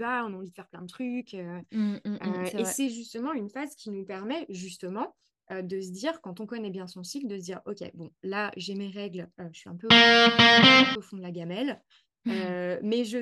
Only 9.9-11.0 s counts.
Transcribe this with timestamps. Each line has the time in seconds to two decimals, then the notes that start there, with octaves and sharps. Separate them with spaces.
9.91 A#3
10.39 A#3
10.64 C4